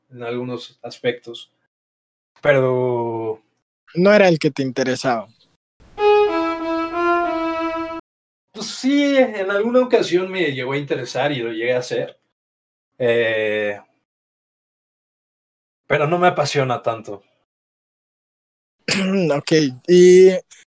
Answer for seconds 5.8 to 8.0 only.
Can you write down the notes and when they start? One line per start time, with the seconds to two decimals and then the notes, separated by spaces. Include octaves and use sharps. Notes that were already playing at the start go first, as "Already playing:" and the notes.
5.99 G#4
6.30 E4
6.62 E4
6.94 F4
7.26 E4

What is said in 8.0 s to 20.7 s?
Pues sí, en alguna ocasión me llegó a interesar y lo llegué a hacer. Eh, pero no me apasiona tanto. ok, y